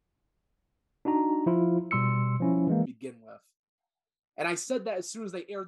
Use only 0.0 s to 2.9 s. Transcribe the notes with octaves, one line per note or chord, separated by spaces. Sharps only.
D4 D#4 F#4 A#5
F3 E4 F4
B2 G3 C6 E6 C#7
F3 C#4 E4
E3 G#3 A#3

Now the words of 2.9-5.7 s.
begin with. And I said that as soon as they aired